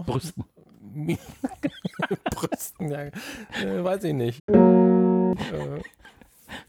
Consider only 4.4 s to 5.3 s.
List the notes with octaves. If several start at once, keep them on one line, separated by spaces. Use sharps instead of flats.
G#3
F#3 A#3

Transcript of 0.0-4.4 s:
Brüsten. Brüsten, ja. Äh, weiß ich nicht.